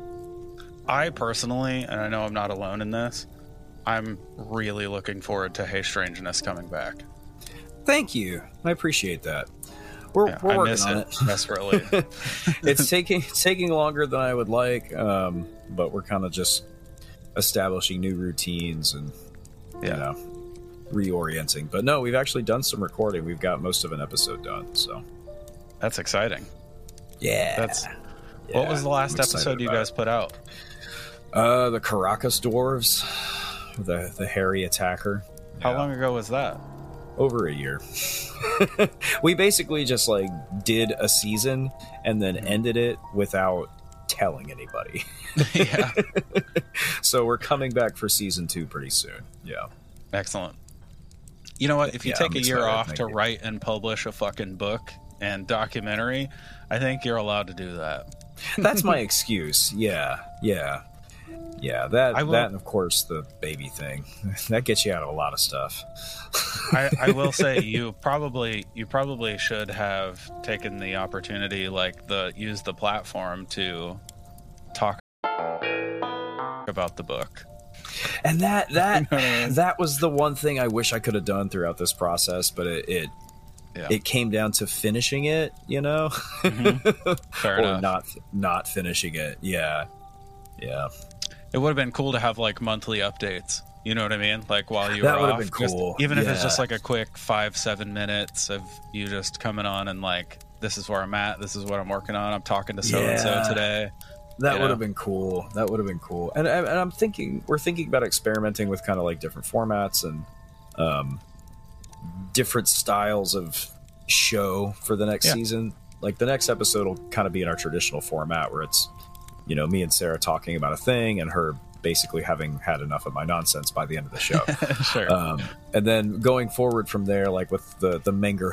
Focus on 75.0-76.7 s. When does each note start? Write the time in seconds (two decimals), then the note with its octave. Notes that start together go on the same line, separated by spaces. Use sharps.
75.24 A4 F5
75.39 E2
75.62 A1 A#4 G#5
76.02 B3
76.39 C3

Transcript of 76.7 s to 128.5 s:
about the book. And that that You know what I mean? that was the one thing I wish I could have done throughout this process, but it it, Yeah. it came down to finishing it, you know, mm-hmm. Fair or enough. not not finishing it. Yeah, yeah, It would have been cool to have like monthly updates. You know what I mean? Like while you That were off, been just- cool. even if it's just like a quick five seven minutes of you just coming on and like, this is where I'm at. This is what I'm working on. I'm talking to so and so today. that You would know? have been cool. That would have been cool. And and I'm thinking we're thinking about experimenting with kind of like different formats and um, different styles of show for the next Yeah. season. Like the next episode will kind of be in our traditional format where it's you know me and Sarah talking about a thing and her basically having had enough of my nonsense by the end of the show. sure. um, and then going forward from there, like with the the Menger